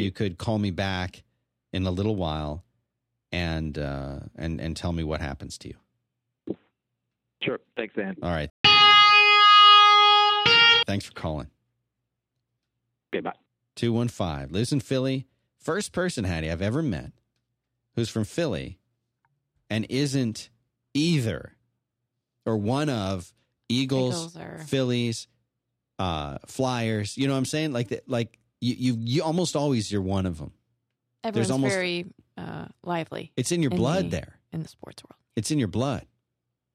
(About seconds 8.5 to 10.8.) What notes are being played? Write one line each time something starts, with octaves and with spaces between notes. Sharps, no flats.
G#4
A#4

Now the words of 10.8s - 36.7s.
Thanks for calling. Okay, bye. 215 lives in Philly. First person, Hattie, I've ever met who's from Philly and isn't either or one of Eagles, Eagles or- Phillies, uh, Flyers. You know what I'm saying? Like, that, like you, you, you almost always you're one of them. Everyone's almost- very uh, lively. It's in your in blood the- there. in the sports world. It's in your blood.